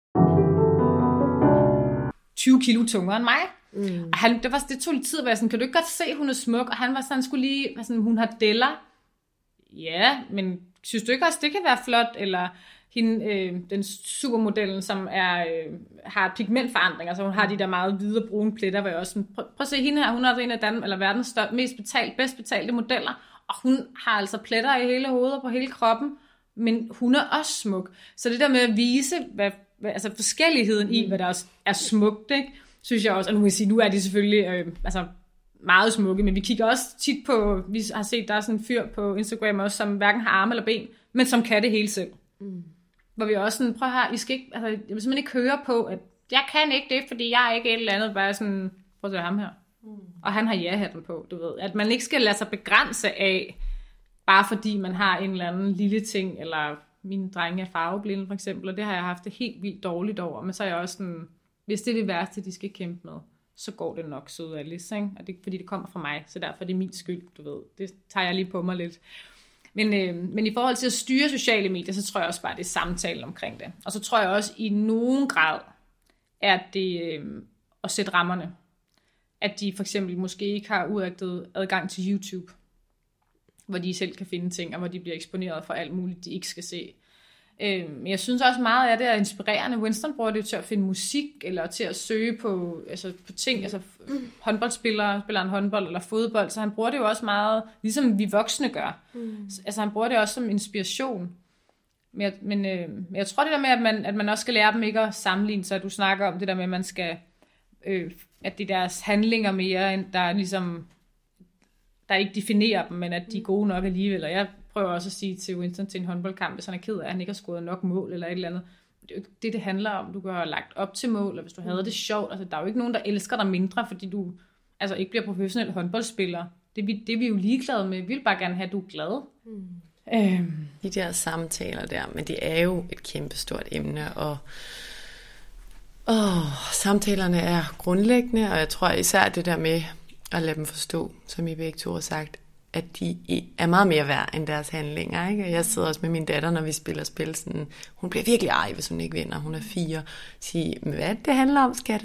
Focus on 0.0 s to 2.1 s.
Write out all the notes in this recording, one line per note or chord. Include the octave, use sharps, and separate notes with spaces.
G1 F#2 C#3 E3 F#4
G4
A4
B3
B3
C#4
C#2 B2 D4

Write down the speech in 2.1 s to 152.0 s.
20 kilo tungere end mig. Mm. Og han, det, var, det tog lidt tid at være sådan, kan du ikke godt se, hun er smuk? Og han var sådan, skulle lige, sådan, hun har deller. Ja, men synes du ikke også, det kan være flot? Eller hende, øh, den supermodellen, som er, øh, har pigmentforandringer, altså hun har de der meget hvide og brune pletter, hvor jeg også sådan, prøv, prøv at se hende her, hun er en af Dan, eller verdens større, mest betalt, bedst betalte modeller, og hun har altså pletter i hele hovedet og på hele kroppen, men hun er også smuk. Så det der med at vise, hvad, hvad, altså forskelligheden i, hvad der også er smukt, ikke? synes jeg også, og nu vil jeg sige, nu er de selvfølgelig øh, altså meget smukke, men vi kigger også tit på, vi har set, der er sådan en fyr på Instagram også, som hverken har arme eller ben, men som kan det hele selv. Mm. Hvor vi også sådan, prøv her, I skal ikke, altså, jeg vil simpelthen ikke høre på, at jeg kan ikke det, fordi jeg er ikke et eller andet, bare sådan, prøv at se ham her. Mm. Og han har ja-hatten på, du ved. At man ikke skal lade sig begrænse af, bare fordi man har en eller anden lille ting, eller min drenge er farveblinde for eksempel, og det har jeg haft det helt vildt dårligt over. Men så er jeg også sådan, hvis det er det værste, de skal kæmpe med, så går det nok sød Alice, ikke? Og det er fordi, det kommer fra mig, så derfor er det min skyld, du ved. Det tager jeg lige på mig lidt. Men, øh, men i forhold til at styre sociale medier, så tror jeg også bare, det er samtalen omkring det. Og så tror jeg også i nogen grad, at det øh, at sætte rammerne at de for eksempel måske ikke har uagtet adgang til YouTube, hvor de selv kan finde ting, og hvor de bliver eksponeret for alt muligt, de ikke skal se. Øh, men jeg synes også meget af det er inspirerende. Winston bruger det jo til at finde musik, eller til at søge på, altså på ting, altså håndboldspillere, spiller en håndbold eller fodbold, så han bruger det jo også meget, ligesom vi voksne gør. Mm. Altså han bruger det også som inspiration. Men jeg, men, øh, men jeg tror det der med, at man, at man også skal lære dem ikke at sammenligne sig. Du snakker om det der med, at man skal øh, at det er deres handlinger mere, end der ligesom, der ikke definerer dem, men at de er gode nok alligevel. Og jeg prøver også at sige til Winston til en håndboldkamp, hvis han er ked af, at han ikke har scoret nok mål eller et eller andet. det er jo ikke det, det handler om. Du kan have lagt op til mål, og hvis du havde det sjovt. Altså, der er jo ikke nogen, der elsker dig mindre, fordi du altså, ikke bliver professionel håndboldspiller. Det, er vi- det er vi jo ligeglade med. Vi vil bare gerne have, at du er glad. Mm. Øhm, De der samtaler der, men det er jo et kæmpestort emne, og åh, samtalerne er grundlæggende, og jeg tror især det der med at lade dem forstå, som I begge to har sagt, at de er meget mere værd end deres handlinger. Ikke? Jeg sidder også med min datter, når vi spiller spil. Sådan, hun bliver virkelig ej, hvis hun ikke vinder. Hun er fire. Sige, "Men hvad det, handler om, skat?